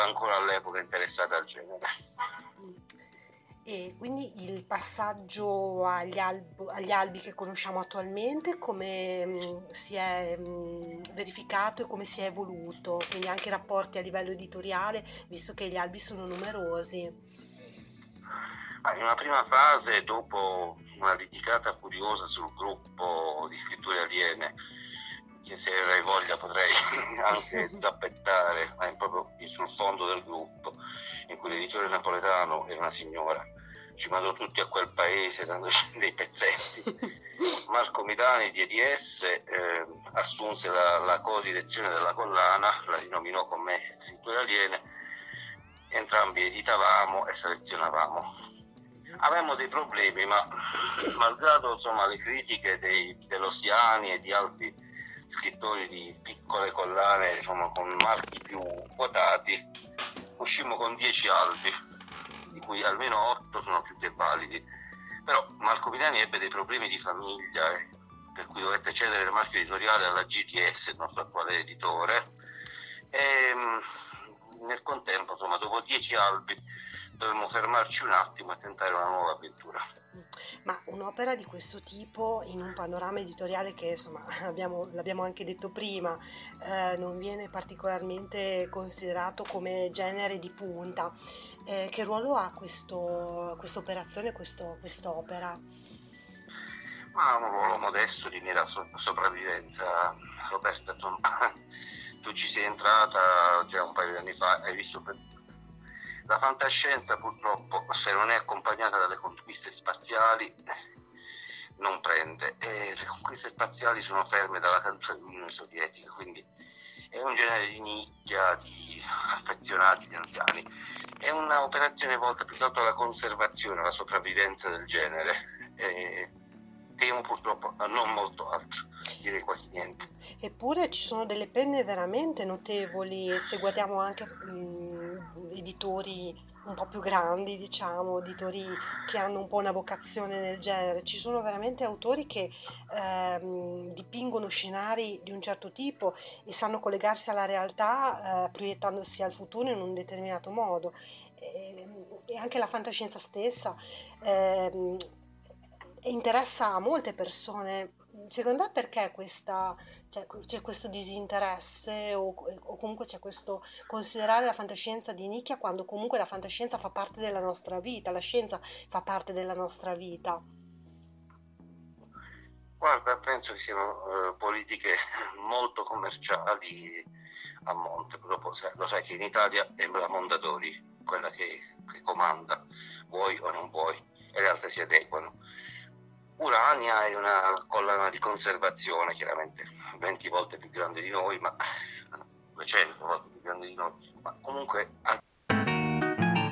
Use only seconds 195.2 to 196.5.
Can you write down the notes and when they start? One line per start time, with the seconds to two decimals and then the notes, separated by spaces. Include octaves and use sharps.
195.50 G#2 A3 B3 C4
195.66 D#2 F#4 A#4
196.01 D#4 F#4
196.18 A2 F3 G#5
196.36 A2 D3 G5 A5 A#5